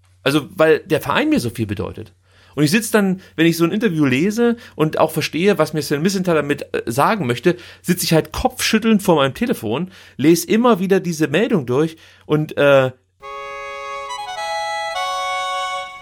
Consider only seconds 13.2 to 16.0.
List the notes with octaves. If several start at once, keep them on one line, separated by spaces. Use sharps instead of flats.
G#4 C#5
B5
G#5
F#5
E5 G#5
G#5
C#5 F#5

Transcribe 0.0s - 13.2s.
Also weil der Verein mir so viel bedeutet. Und ich sitze dann, wenn ich so ein Interview lese und auch verstehe, was mir Sven Missenthal damit äh, sagen möchte, sitze ich halt kopfschüttelnd vor meinem Telefon, lese immer wieder diese Meldung durch und äh,